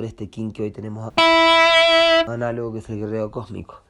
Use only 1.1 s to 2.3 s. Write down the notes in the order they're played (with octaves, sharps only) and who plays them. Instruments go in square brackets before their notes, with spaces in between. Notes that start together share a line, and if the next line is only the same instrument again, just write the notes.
[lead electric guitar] E4